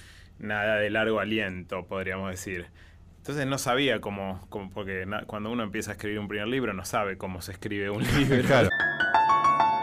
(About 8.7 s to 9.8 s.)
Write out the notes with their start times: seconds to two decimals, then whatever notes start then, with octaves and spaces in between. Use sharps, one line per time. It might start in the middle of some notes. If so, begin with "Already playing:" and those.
Already playing: A6
8.80 G#6
9.00 F#6
9.14 A5
9.29 C#6
9.44 C#6
9.60 A5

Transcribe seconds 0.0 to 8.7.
nada de largo aliento, podríamos decir. Entonces no sabía cómo, cómo- porque na- cuando uno empieza a escribir un primer libro no sabe cómo se escribe un libro, Claro.